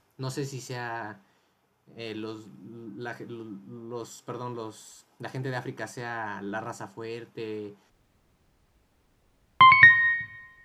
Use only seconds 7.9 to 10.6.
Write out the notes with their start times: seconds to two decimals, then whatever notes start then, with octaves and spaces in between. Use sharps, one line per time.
9.61 C6
9.72 C#7
9.83 A#6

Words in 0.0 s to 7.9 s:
No sé si sea eh, los, los, perdón, los, la gente de África sea la raza fuerte